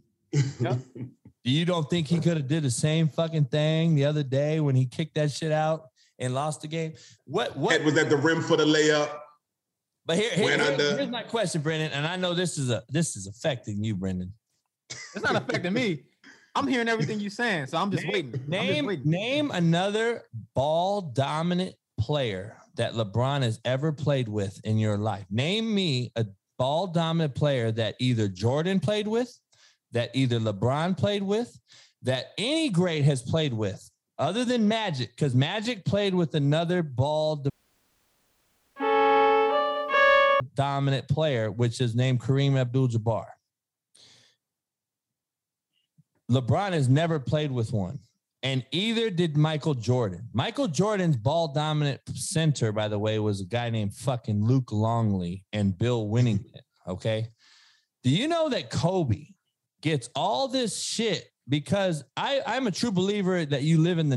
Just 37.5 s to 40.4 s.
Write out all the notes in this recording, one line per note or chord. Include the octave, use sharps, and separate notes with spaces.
C#4 A4
D5
C#5 D5